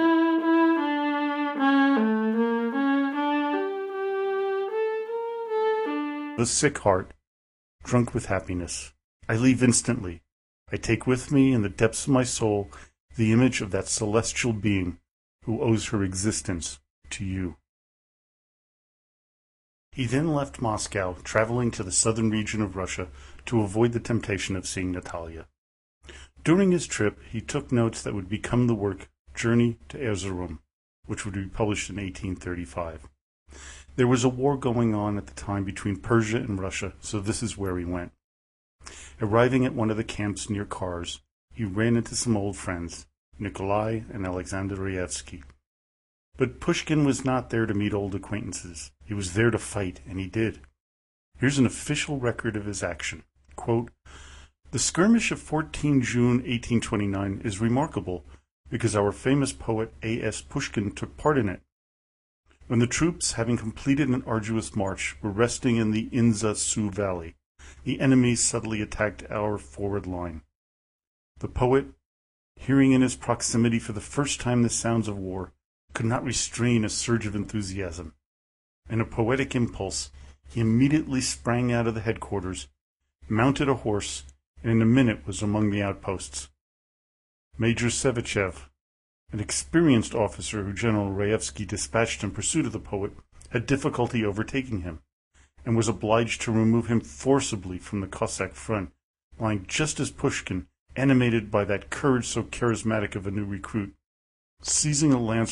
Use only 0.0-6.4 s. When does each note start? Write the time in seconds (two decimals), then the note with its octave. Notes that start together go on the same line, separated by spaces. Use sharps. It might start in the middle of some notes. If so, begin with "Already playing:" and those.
Already playing: E4
0.41 E4
0.79 D4
1.58 C#4
1.97 A3
2.36 A#3
2.75 C#4
3.15 D4
3.53 G4
3.93 G4
4.71 A4
5.09 A#4
5.49 A4
5.88 D4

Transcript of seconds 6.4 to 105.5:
a sick heart drunk with happiness. I leave instantly. I take with me in the depths of my soul the image of that celestial being who owes her existence to you. He then left Moscow, traveling to the southern region of Russia to avoid the temptation of seeing Natalia. During his trip, he took notes that would become the work Journey to Erzurum, which would be published in 1835. There was a war going on at the time between Persia and Russia, so this is where he went. Arriving at one of the camps near Kars, he ran into some old friends, Nikolai and Alexander Raevsky. But Pushkin was not there to meet old acquaintances. He was there to fight, and he did. Here's an official record of his action. Quote, the skirmish of 14 June 1829 is remarkable because our famous poet A.S. Pushkin took part in it. When the troops, having completed an arduous march, were resting in the Inza Su valley, the enemy suddenly attacked our forward line. The poet, hearing in his proximity for the first time the sounds of war, could not restrain a surge of enthusiasm. In a poetic impulse, he immediately sprang out of the headquarters, mounted a horse, and in a minute was among the outposts. Major Sevichev, an experienced officer who General Raevsky dispatched in pursuit of the poet, had difficulty overtaking him, and was obliged to remove him forcibly from the Cossack front, lying just as Pushkin, animated by that courage so charismatic of a new recruit, seizing a lance